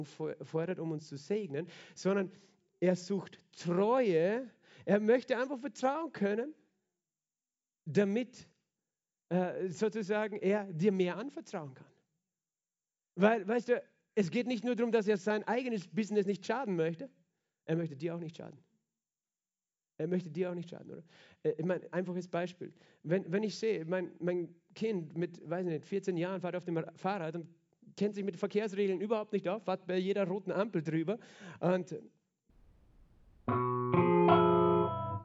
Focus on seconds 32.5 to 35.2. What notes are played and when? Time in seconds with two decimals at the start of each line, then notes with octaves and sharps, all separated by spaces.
33.48 B2
33.94 F3 G#4
34.28 B1 G2 E4